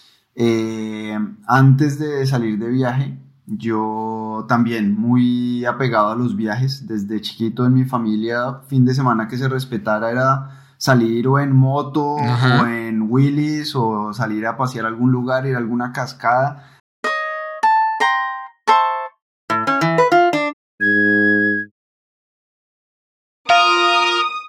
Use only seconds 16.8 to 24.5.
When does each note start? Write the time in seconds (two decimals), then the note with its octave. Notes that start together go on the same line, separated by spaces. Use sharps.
17.04 C#5 D#5
17.63 A5
18.00 G5 A#5 C6
18.67 C5 E5 A5 C#6
19.50 A2
19.67 C#4
19.81 E3
19.98 B4
20.12 F4
20.33 D4
20.81 G#2 G#6
23.50 F4 A#4 D#6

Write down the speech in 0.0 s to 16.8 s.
Eh, antes de salir de viaje, yo también muy apegado a los viajes. Desde chiquito en mi familia, fin de semana que se respetara era salir o en moto o en Willis o salir a pasear a algún lugar, ir a alguna cascada,